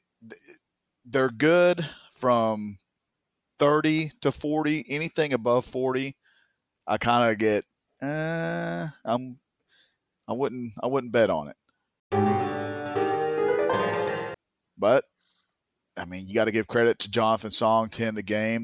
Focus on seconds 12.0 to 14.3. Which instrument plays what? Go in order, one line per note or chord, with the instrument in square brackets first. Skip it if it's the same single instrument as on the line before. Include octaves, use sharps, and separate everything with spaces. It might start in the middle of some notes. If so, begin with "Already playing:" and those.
[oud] G#2 [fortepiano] G4
[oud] B2
D3
D3
[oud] D#3 [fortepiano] G4
[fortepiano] G#4
B4
D5
C5
[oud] G3
[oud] F3 [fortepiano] G#4
[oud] F3
D#3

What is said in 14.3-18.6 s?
But I mean, you got to give credit to Jonathan Song to end the game.